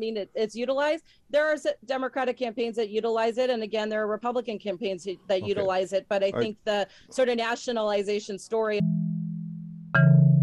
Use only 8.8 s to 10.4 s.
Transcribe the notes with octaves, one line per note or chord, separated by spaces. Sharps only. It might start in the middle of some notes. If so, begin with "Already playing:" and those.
Already playing: E3 G#3
C#3 E3